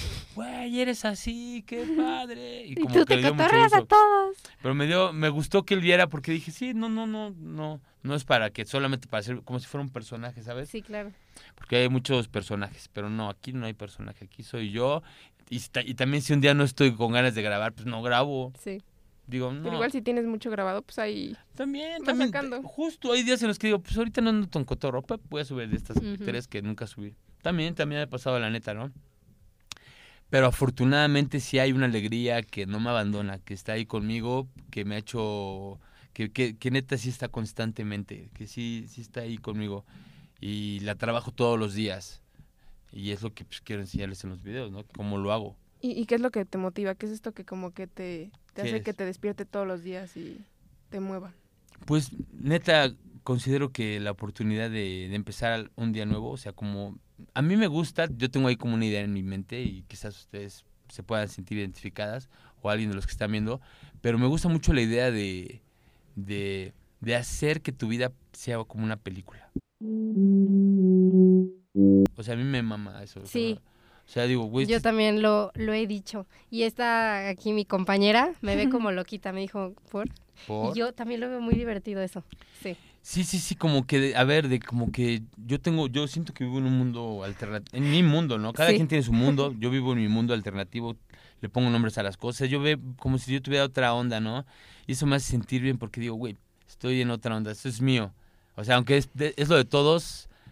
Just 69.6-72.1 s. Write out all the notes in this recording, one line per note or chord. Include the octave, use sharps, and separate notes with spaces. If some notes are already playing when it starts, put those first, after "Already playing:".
A3
G3
G3
F#3
F#3
G2